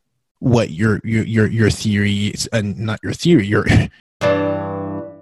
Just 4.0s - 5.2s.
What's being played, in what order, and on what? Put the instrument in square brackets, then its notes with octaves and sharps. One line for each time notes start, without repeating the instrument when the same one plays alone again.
[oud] G2 E3 D4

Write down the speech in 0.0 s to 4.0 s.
what your your your your theory is, and not your theory, your